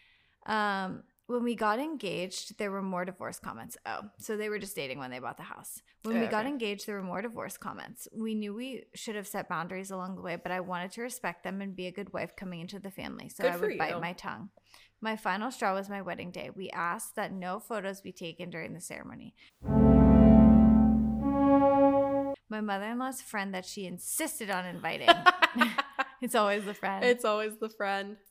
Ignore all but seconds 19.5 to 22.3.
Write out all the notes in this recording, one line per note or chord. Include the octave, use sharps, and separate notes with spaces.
F1 C2 C#3 F#3 A3 C4
C#4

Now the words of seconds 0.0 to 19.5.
Um, when we got engaged, there were more divorce comments. Oh, so they were just dating when they bought the house. When Oh, we got engaged, there were more divorce comments. We knew we should have set boundaries along the way, but I wanted to respect them and be a good wife coming into the family, so Good I would bite my tongue. My final straw was my wedding day. We asked that no photos be taken during the ceremony.